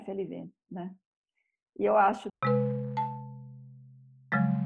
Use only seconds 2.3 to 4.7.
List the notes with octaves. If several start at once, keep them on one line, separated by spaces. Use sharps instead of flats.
C3 G#3 B4
A5
C#3 F3 F#3 G#3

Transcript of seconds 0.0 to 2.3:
FLV, né? E eu acho